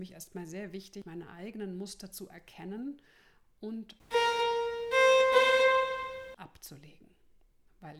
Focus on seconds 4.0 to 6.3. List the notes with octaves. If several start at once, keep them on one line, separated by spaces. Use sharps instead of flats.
A#4
C5
C5